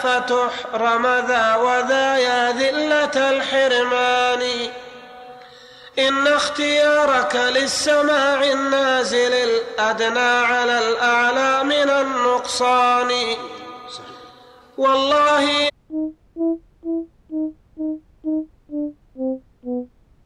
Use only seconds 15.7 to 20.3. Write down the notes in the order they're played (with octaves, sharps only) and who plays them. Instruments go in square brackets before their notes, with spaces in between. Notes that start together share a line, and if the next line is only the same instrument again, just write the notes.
[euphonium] D#4
E4
E4
D#4
D#4
D#4
D4
C4
B3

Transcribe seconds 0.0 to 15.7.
فتحرم ذا وذا يا ذلة الحرمان. إن اختيارك للسماع النازل الأدنى على الأعلى من النقصان. والله